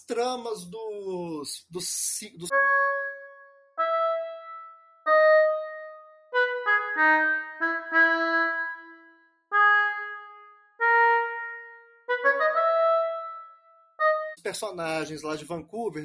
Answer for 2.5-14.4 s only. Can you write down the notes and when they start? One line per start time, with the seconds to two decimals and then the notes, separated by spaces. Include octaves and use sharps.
2.51 C#5
3.79 E5
5.07 D#5
6.34 B4
6.66 G#4
6.98 D#4
7.62 E4
7.93 E4
9.53 G#4
10.81 A#4
12.09 B4
12.25 C#5
12.40 D#5
12.56 E5
14.00 D#5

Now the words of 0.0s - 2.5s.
tramas dos, dos, dos,